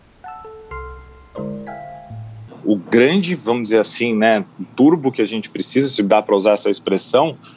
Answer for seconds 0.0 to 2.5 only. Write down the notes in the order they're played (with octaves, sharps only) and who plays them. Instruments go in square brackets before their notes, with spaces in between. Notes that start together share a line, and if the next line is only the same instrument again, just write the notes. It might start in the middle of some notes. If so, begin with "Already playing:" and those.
[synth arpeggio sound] F#5 A5 E6
A4
C2 A4 C6 F6 C7
D3 G#3 E4 A#4 C5 D5
E5 F5 G5 G#5 B6
A2